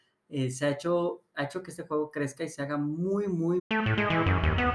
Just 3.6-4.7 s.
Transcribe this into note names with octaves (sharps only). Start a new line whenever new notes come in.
A3
A2
G#3
E3
F#2
D#2
B3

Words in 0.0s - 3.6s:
eh, se ha hecho, ha hecho que este juego crezca y se haga muy, muy,